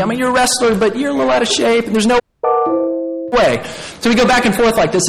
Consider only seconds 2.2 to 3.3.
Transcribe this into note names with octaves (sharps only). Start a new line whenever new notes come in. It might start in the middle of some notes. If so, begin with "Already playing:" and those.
A#4 B4 D#5 F#5 A5 D6
E4 C5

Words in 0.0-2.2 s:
I mean, you're a wrestler, but you're a little out of shape, and there's no